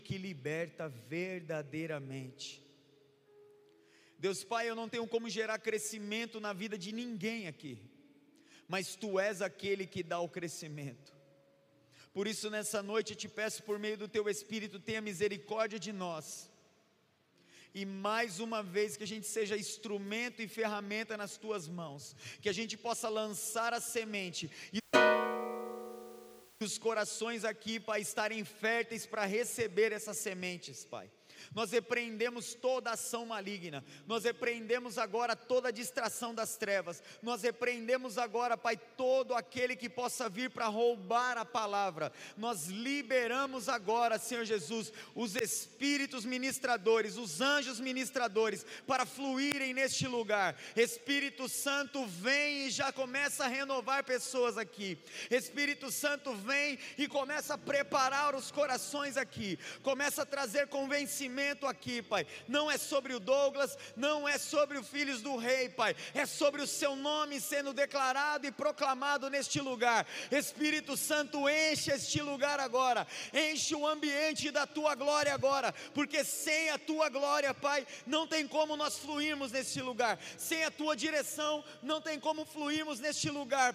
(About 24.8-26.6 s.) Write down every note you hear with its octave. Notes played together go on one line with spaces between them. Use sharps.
A3 F#4 A#4 B4 D5 D#5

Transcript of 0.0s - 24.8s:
que liberta verdadeiramente. Deus Pai, eu não tenho como gerar crescimento na vida de ninguém aqui, mas tu és aquele que dá o crescimento. Por isso, nessa noite, eu te peço, por meio do teu Espírito, tenha misericórdia de nós e mais uma vez que a gente seja instrumento e ferramenta nas tuas mãos, que a gente possa lançar a semente e